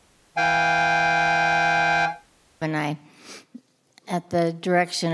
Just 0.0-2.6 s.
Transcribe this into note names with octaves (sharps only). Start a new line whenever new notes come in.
E3 F5 G5 G#5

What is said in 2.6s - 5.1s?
and I, at the direction